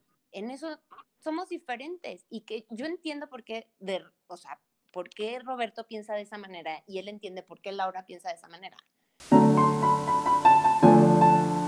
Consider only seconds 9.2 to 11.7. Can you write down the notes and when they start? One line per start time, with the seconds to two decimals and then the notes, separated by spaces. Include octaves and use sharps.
9.31 D3 F#3 A3 A#5
9.57 C6
9.82 B5
10.07 B5
10.26 B5
10.45 A5
10.64 A5
10.82 D3 F3 A3 D4 G#5
11.21 A5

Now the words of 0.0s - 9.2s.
en eso somos diferentes y que yo entiendo por qué, de, o sea, por qué Roberto piensa de esa manera y él entiende por qué Laura piensa de esa manera.